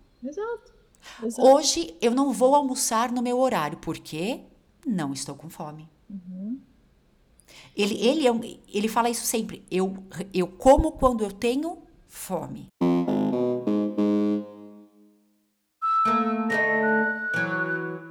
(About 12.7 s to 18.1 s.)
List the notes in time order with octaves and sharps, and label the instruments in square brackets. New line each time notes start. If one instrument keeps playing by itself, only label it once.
[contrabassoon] F2
G#1
B2
G#2
G#2
[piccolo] E6
[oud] A3 A#3
[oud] D3 A3 D#4 [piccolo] A#6
[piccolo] F#6
[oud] E3 F#3